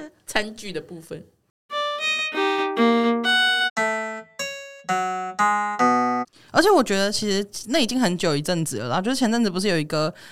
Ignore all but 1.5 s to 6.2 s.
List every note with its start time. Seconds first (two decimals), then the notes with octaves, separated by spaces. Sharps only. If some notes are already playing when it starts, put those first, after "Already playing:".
1.71 D5
2.00 D#5
2.33 D#4 G4
2.77 A#3
3.24 F#5
3.77 A3
4.39 C#5
4.89 F#3
5.39 G#3
5.79 B2